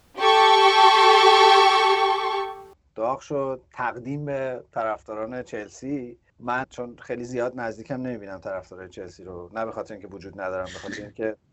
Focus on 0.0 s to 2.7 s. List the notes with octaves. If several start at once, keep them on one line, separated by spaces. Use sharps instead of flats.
G4 A4 C#6